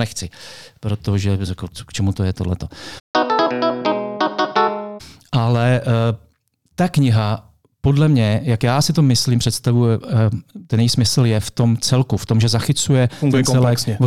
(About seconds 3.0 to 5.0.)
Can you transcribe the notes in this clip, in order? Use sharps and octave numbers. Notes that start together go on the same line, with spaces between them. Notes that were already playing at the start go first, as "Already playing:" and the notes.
B3 D#4 F#4
A4
E4 G#4
B2
E4
G#3 D#4
D#4 F#4
D#4 F#4
G#3 F#4 A4